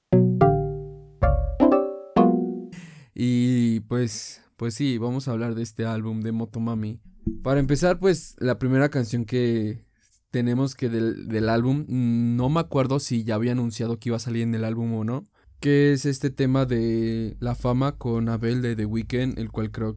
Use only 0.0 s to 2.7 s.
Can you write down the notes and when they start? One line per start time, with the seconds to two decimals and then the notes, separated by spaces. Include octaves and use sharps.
0.13 B2 F#3
0.41 A1 D3 G4 F5
1.22 G1 C#2 C#5 D5 F5
1.60 C4 D4 E4 C5
1.72 G4 C#5 D5 E6
2.16 F#3 G#3 A#3 B3 F4 F#4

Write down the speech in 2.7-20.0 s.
y pues pues sí, vamos a hablar de este álbum de Motomami. Para empezar, pues la primera canción que tenemos que del, del álbum, no me acuerdo si ya había anunciado que iba a salir en el álbum o no, que es este tema de la fama con Abel de The Weeknd, el cual creo